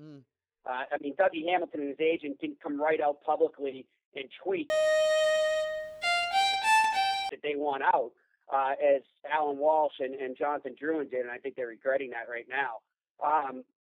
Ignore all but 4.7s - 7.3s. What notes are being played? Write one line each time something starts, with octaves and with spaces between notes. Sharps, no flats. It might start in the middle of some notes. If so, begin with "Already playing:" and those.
Already playing: D#5
F5
G5
A5
G5